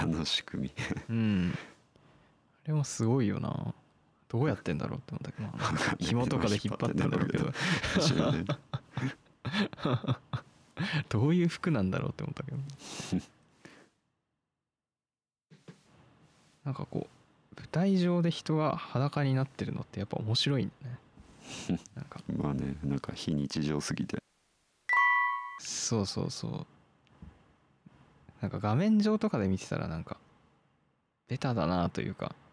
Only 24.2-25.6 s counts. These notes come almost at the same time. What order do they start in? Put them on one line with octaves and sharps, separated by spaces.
B6 B5 C#6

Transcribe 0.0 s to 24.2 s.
あの仕組み。うん。あれもすごいよなどうやってんだろうって思ったけど、まあ、紐とかで引っ張ってんだろうけど。どういう服なんだろうって思ったけど。なんかこう舞台上で人が裸になってるのってやっぱ面白いんだね。なんか。まあねなんか非日常すぎて。